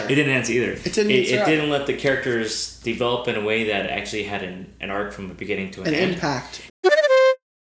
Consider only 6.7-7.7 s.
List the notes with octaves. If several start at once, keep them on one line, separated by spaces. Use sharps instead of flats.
F#4
D5
D#5
D5
C5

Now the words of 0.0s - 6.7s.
it didn't answer either It didn't it, it didn't let the characters develop in a way that actually had an, an arc from the beginning to an, An end impact.